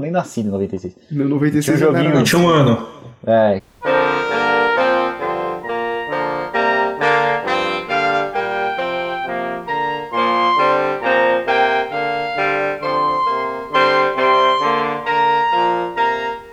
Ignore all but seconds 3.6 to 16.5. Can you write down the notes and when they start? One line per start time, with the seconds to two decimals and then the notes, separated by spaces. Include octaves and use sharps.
3.83 D3 F3 C4 A#4
4.28 G2 D3 A#3
4.74 A#2 F3 C4
5.19 G2 D3 F3 C4 C6
5.64 A#2 A#3 A#5
6.08 D3 F3 A#3
6.53 C3 G3 A#3 A#5
6.98 D3 A#3
7.43 G2 F3 C4
7.87 D3 G3 A#3 F5
8.33 A#2 G3 A#3 G5
8.78 C3 F3 C4
9.23 C3 F3 A#3
9.67 D3 A#3 A#5
10.12 A#2 F3 A#3 C6
10.57 D3 G3 C4
11.02 A#2 F3 C4 A#5
11.46 C3 A#3 G5
11.92 D3 A#3 F5
12.36 D3 G3 C4
12.81 D3 F3 C4 C6
13.27 C3 A#3
13.71 D3 G3 C4 C6
14.16 C3 G3 C4 C6
14.61 D3 A#3
15.06 D3 A#3 A#5
15.51 A#2 F3 A#3
15.95 C3 A#3 A#5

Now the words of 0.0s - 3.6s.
nem nascido em 96. No 96 tinha um. Tinha um ano. É,